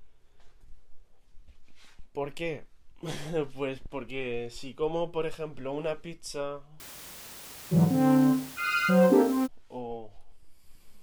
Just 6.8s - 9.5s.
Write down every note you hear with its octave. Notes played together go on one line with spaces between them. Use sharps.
G#2 D3 E3 F#3
D3 C4
D#6 F6 F#6 C7 D#7
F#3 C5
A#3 C4 D4 D#4 G4 A4
C4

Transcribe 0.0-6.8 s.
¿Por qué? pues porque si como, por ejemplo, una pizza